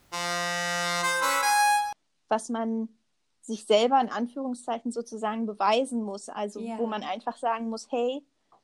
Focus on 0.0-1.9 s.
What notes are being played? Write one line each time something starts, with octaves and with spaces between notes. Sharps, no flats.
F3
C5
C#4 B4 E6
G#5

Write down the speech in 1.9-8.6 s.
was man sich selber in Anführungszeichen sozusagen beweisen muss. Also ja. wo man einfach sagen muss, hey,